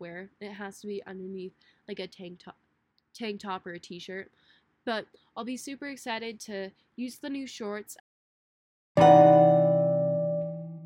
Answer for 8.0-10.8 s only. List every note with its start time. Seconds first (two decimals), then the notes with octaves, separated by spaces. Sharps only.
8.97 C3 E3 D#4 B4 D5 F#5